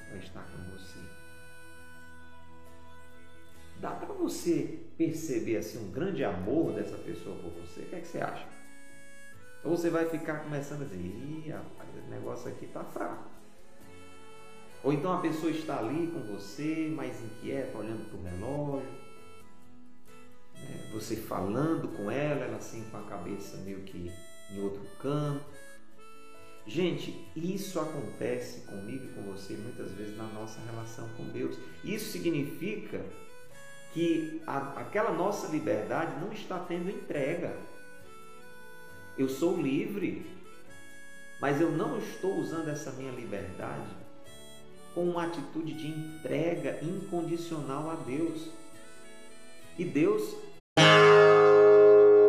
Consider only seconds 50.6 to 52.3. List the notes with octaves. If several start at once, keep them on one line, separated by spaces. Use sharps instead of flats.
G#2 D#3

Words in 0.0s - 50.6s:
para estar com você. Dá para você perceber assim um grande amor dessa pessoa por você? O que, é que você acha? Ou você vai ficar começando a dizer, Ih, rapaz, esse negócio aqui está fraco. Ou então a pessoa está ali com você, mais inquieta, olhando para o relógio. Né? Você falando com ela, ela assim com a cabeça meio que em outro canto. Gente, isso acontece comigo e com você muitas vezes na nossa relação com Deus. Isso significa que a, aquela nossa liberdade não está tendo entrega. Eu sou livre, mas eu não estou usando essa minha liberdade com uma atitude de entrega incondicional a Deus. E Deus